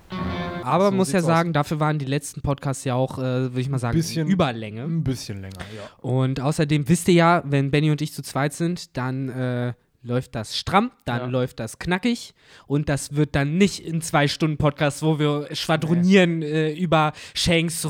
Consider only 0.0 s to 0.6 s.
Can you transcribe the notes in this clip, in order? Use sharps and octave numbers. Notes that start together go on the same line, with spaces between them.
F#3
E2
F2
F3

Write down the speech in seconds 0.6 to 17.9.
Aber So man muss ja sagen, dafür waren die letzten Podcasts ja auch, äh, würde ich mal sagen, Bisschen- Überlänge. Ein bisschen länger, ja. Und außerdem wisst ihr ja, wenn Benny und ich zu zweit sind, dann äh, läuft das stramm, dann Ja. läuft das knackig und das wird dann nicht in zwei Stunden Podcast, wo wir schwadronieren äh, über Shanks